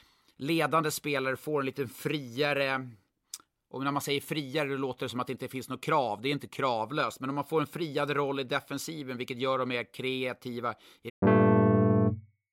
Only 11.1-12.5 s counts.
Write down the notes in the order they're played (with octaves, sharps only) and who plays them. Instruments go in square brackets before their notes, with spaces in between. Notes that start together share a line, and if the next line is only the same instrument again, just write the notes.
[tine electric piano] G2 A#2 A3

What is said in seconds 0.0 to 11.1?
ledande spelare får en lite friare och när man säger friare då låter det som att det inte finns något krav. Det är inte kravlöst. Men om man får en friad roll i defensiven, vilket gör dem mer kreativa i